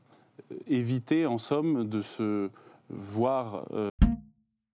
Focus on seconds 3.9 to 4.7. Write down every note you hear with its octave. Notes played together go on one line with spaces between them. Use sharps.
A#3